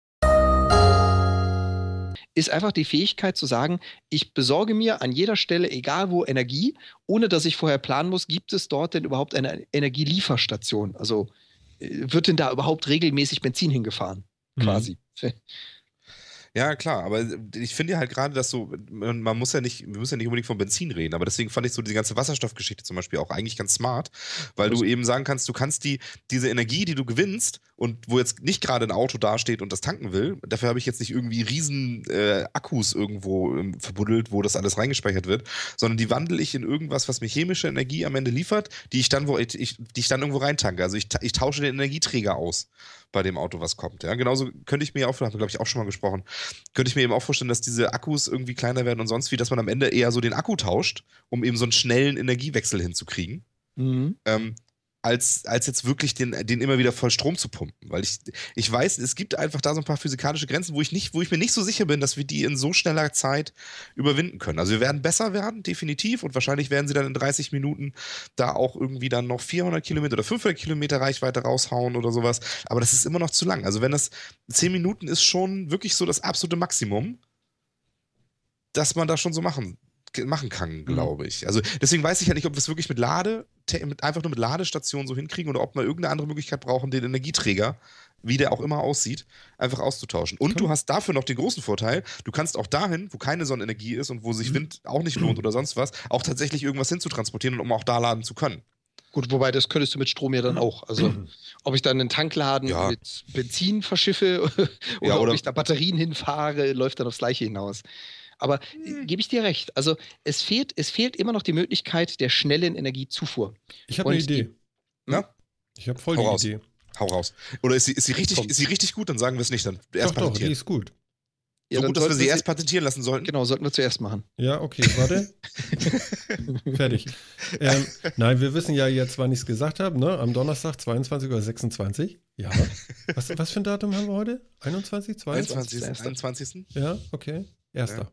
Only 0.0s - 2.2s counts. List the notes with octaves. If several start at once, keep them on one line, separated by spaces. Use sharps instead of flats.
C2 D#5
F#2 G#4 F5